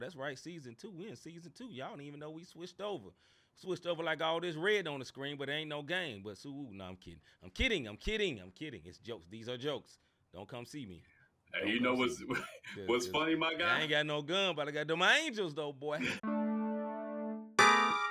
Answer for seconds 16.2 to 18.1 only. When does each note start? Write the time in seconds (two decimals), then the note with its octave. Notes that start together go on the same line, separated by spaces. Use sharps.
16.23 A3 D4
17.59 A3 B3 G#4 A#4 B5 D6 F6 A#6